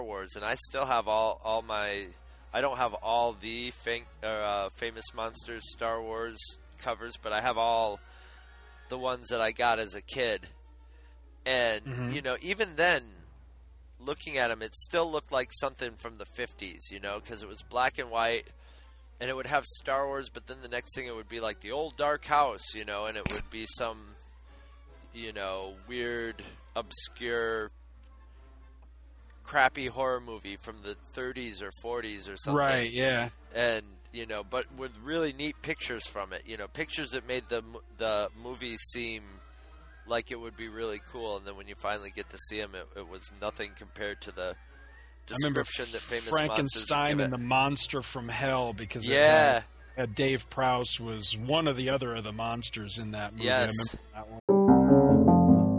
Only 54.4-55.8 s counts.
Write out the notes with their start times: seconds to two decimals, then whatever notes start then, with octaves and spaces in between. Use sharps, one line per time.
54.49 G3
54.68 C2
54.88 C#3
55.09 F1
55.28 F3
55.48 G#1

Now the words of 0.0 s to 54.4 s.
Wars, and I still have all all my, I don't have all the fam- uh, famous monsters Star Wars covers, but I have all the ones that I got as a kid, and Mhm. you know, even then, looking at them, it still looked like something from the '50s, you know, because it was black and white. And it would have Star Wars, but then the next thing it would be like the old dark house, you know, and it would be some you know, weird, obscure, crappy horror movie from the 30s or 40s or something. Right, yeah. And you know, but with really neat pictures from it. You know, pictures that made the the movie seem like it would be really cool. And then when you finally get to see them, it, it was nothing compared to the I remember description that famous Frankenstein and the monster from hell because Yeah. had had Dave Prowse was one of the other of the monsters in that movie. Yes. I remember